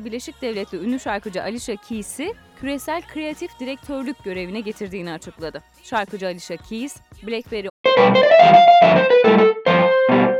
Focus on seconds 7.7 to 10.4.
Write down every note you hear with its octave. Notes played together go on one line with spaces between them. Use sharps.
C5
B2 G3 B4
C5
D5
E5
F2 E3 G3 F5
F5
F5
G2 D3 F3 E5
C5
B4
A2 G3 A4
A4
G2 F3 C5
B2 G3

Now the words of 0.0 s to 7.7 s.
Birleşik Devletleri ünlü şarkıcı Alicia Keys'i küresel kreatif direktörlük görevine getirdiğini açıkladı. Şarkıcı Alicia Keys, BlackBerry